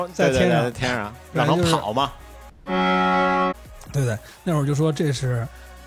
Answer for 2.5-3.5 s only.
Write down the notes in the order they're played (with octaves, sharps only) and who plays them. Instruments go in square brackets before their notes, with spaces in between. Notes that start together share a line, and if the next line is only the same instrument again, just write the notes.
[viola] F#3 E5 [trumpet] C#4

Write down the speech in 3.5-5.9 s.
对对，那会儿就说这是，